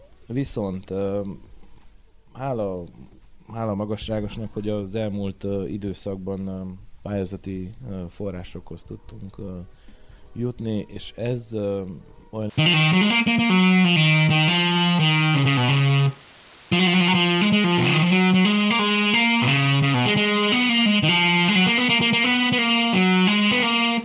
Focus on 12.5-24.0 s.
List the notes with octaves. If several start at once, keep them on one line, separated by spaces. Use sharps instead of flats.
D#3
F3
D#3
F#3
G#3
A#3
A#3
A#3
F#3
F3
D#3
D#3
F3
D#3
C#3
C#3
B2
C#3
F3
F#3
F3
F#3
F3
F#3
F3
G#3
G#3
F3
B2
C#3
D#3
F3
F#3
F#3
G#3
A#3
G#3
A#3
B2
C#3
C#3
B2
G#3
G#3
B3
A#3
G#3
D#3
F3
G#3
F#3
A#3
B3
A#3
A#3
A#3
B3
B3
A#3
F#3
G#3
B3
A#3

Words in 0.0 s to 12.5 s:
Viszont hála, hála magasságosnak, hogy az elmúlt időszakban pályázati forrásokhoz tudtunk jutni, és ez olyan